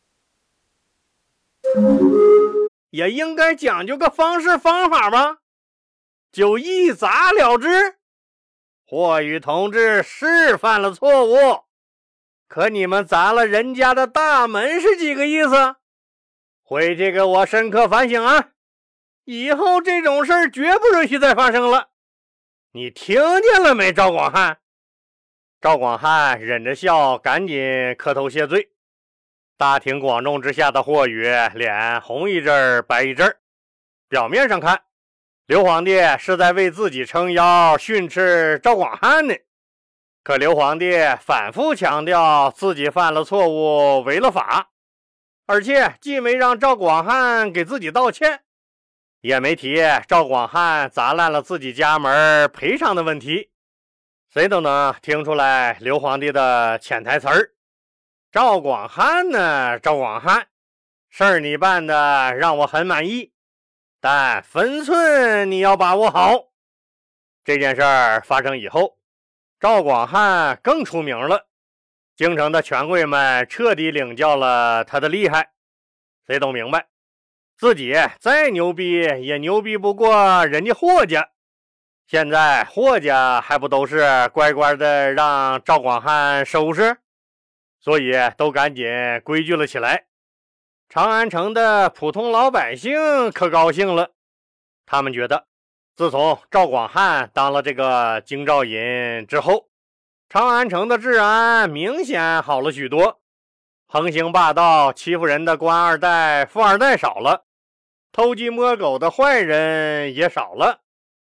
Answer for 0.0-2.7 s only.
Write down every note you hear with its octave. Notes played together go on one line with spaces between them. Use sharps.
C5
G#3
C#4
F#4
G#4